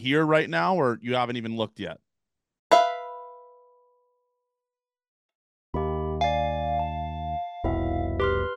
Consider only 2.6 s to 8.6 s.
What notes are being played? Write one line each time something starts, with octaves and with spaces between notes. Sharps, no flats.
B4 E5 F5
D#2 G4 B5
D5 F5 G#5
A5
F1 C2 B2 E4 E5
G4 B4 C6 F6